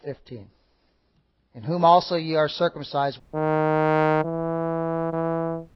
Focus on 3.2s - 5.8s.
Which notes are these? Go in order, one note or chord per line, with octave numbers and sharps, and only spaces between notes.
D#3
E3
E3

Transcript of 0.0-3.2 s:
15. In whom also ye are circumcised